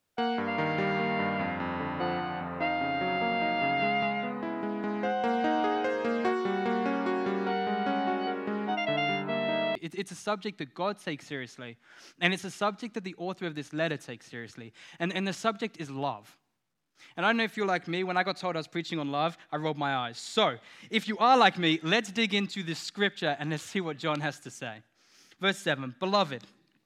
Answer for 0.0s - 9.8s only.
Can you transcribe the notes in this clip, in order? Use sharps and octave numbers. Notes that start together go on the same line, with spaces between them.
A#3 F#5
G2
F5
D#3
G3
A#3
G2
F2
F2
D3
F3 F#5
F2
F2
D#4 F5
C#3
F#3
A#3
D#4
C#3
G#3
G#3
B3
E4
G#3
G#3
C5 F#5
A#3
D#4
G#4
C5
A#3
F#4 F#5
G3
A#3
C#4
F#4
G3
A#4 F#5
G#3
C#4
F#4
A#4
G#3
D#4 F#5
F5
D3 E5
F5
G3
A#3 E5
D#4